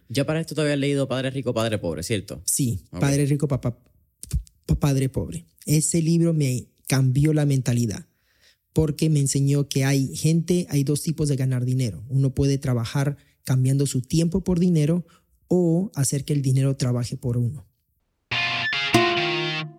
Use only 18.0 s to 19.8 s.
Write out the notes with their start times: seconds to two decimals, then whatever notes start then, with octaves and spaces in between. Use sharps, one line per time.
18.32 B2 F4
18.74 G#4 F5
18.94 G#3 F4 F#4
19.18 D#3